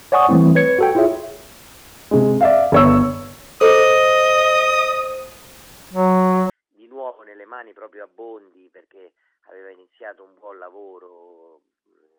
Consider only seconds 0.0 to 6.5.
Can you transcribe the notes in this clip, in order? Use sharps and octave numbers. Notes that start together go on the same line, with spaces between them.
C#5 D5 F#5 G#5 C#6 D#6
E3 G3 A3 C4 E4
B4 C#5 G#6 C#7
F#4 A4 G5
E4 F4 G#4 C#5 E5
C3 G#3
D5 E5 F5
G1 C#5 E6
A4 C5 D#5 A#5 D#6
F#3